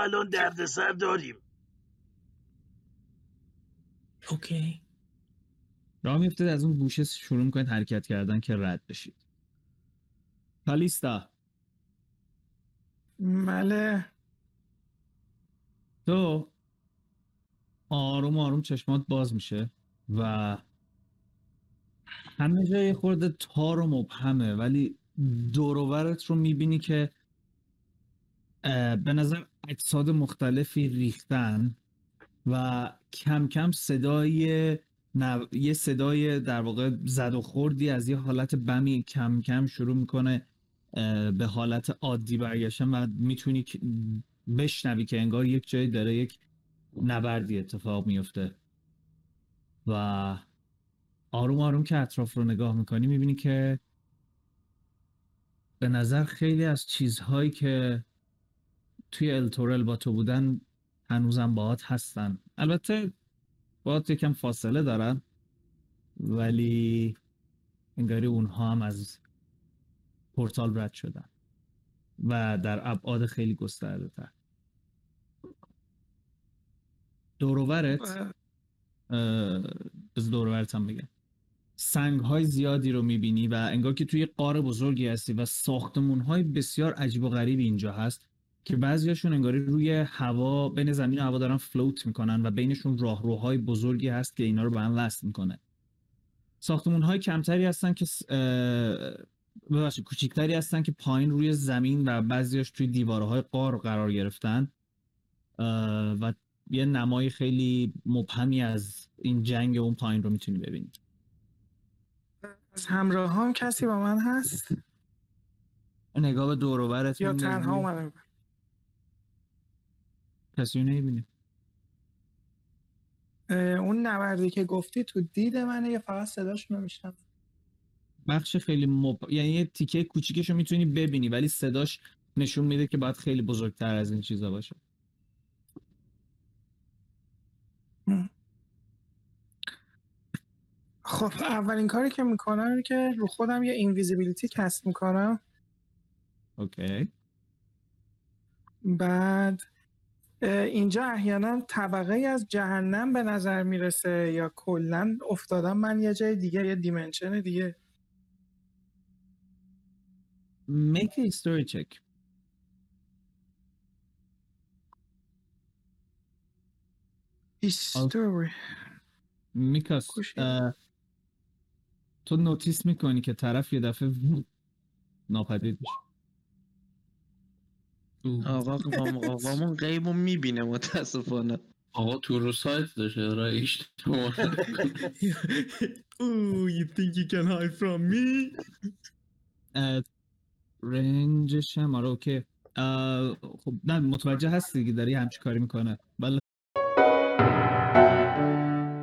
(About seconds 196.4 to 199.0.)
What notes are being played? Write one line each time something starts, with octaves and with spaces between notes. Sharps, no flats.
C#5
C#4 B4 D#5 F#5
F1 A#1 F#2
F#2 B2 E5 F#5 G5 A5
D3